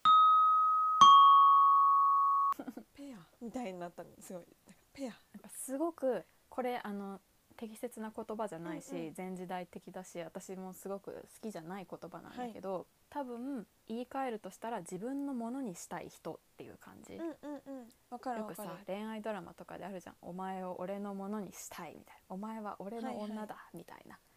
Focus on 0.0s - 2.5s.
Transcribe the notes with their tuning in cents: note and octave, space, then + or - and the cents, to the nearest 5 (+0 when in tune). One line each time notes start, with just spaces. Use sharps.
D#6 +30
C#6 +5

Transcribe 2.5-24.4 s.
ペアみたいになったんですごいなんかペア。すごくこれあの適切な言葉じゃないし、うんうん。前時代的だし私もすごく好きじゃない言葉なんだけど、多分言い換えるとしたら自分のものにしたい人っていう感じ、うんうんうん。分かるよくさ恋愛ドラマとかであるじゃん「お前を俺のものにしたい」みたいな「お前は俺の女だ」みたいな、